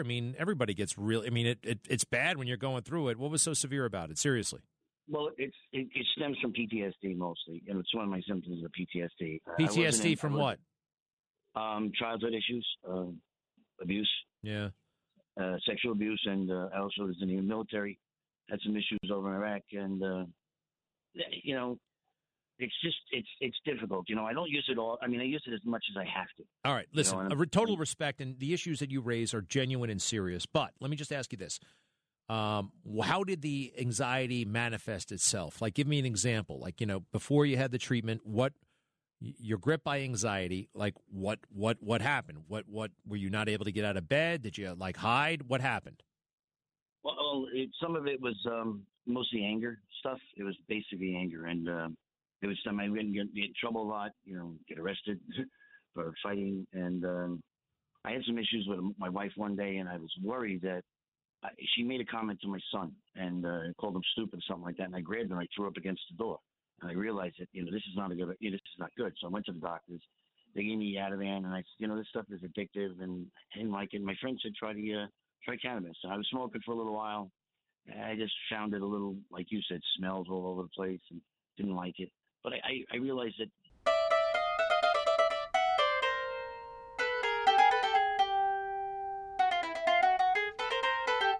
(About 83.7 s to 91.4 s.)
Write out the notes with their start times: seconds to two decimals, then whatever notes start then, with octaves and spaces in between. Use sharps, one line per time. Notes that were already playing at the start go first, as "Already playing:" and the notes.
83.86 D5 E5
84.10 D5 E5
84.34 D#5 F5
84.59 E5 F#5
84.70 D#5 F5
84.83 D#5 F5
84.94 D5 E5
85.06 D5 E5
85.18 D5 E5
85.30 D5 E5
85.54 E5 F#5
85.78 C5 D5
86.02 A#4 C5
86.99 A4 B4
87.23 G#4 A#4
87.47 G4 A4
87.58 G#4 A#4
87.71 A4 B4
87.83 G4 A4
87.95 G#4
88.19 G4
89.39 F#4
89.51 F4
89.63 E4
89.75 E4
89.87 F4
90.03 F#4
90.19 F#4
90.35 G#4
90.59 A4 B4
90.70 A#4 C5
90.83 A#4 C5
91.07 A4 B4
91.21 G4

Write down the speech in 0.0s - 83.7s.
I mean, everybody gets real. I mean, it, it it's bad when you're going through it. What was so severe about it? Seriously. well, it's it, it stems from PTSD mostly, and it's one of my symptoms of PTSD. Uh, PTSD in- from what? Um, childhood issues, uh, abuse, Yeah. uh, sexual abuse, and uh, I also was in the military. Had some issues over in Iraq, and uh, you know, it's just it's it's difficult. You know, I don't use it all. I mean, I use it as much as I have to. All right, listen. a I'm- re- total respect, and the issues that you raise are genuine and serious. But let me just ask you this: um, How did the anxiety manifest itself? Like, give me an example. Like, you know, before you had the treatment, what you're gripped by anxiety. Like, what what what happened? What what were you not able to get out of bed? Did you like hide? What happened? Well, it, some of it was um, mostly anger stuff. It was basically anger, and uh, it was time I wouldn't get, get in trouble a lot. You know, get arrested for fighting, and um, I had some issues with my wife one day, and I was worried that I, she made a comment to my son and uh, called him stupid or something like that, and I grabbed her and I threw up against the door, and I realized that you know this is not a good, you know, this is not good. So I went to the doctors. They gave me Ativan, and I said, you know, this stuff is addictive, and I didn't like it. My friend said try the uh, try cannabis. So I was smoking for a little while. I just found it a little, like you said, smells all over the place, and didn't like it. But I, I realized that